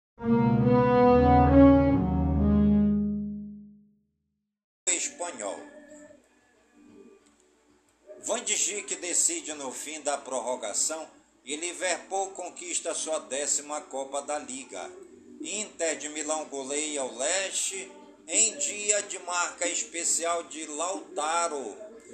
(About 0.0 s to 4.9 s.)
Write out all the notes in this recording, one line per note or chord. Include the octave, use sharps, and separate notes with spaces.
C#2 B2 A#3
B3
D#2 C#3
C#4
D#2 C#3 F#3
G#3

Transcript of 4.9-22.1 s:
espanhol. Van Dijk decide no fim da prorrogação e Liverpool conquista sua décima Copa da Liga. Inter de Milão goleia o Leste em dia de marca especial de Lautaro.